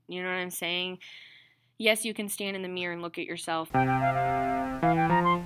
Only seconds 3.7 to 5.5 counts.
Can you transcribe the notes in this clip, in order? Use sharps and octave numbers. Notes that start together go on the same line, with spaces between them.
C3 G5
G5
F5
F5
E3 F5
G5
F3 A#5
C6